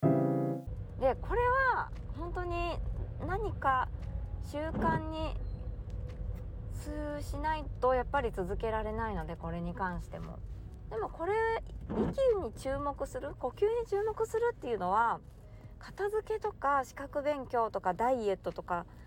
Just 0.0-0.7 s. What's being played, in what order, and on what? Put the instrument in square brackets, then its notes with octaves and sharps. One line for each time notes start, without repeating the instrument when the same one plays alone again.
[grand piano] C#3 E3 G3 C4 E5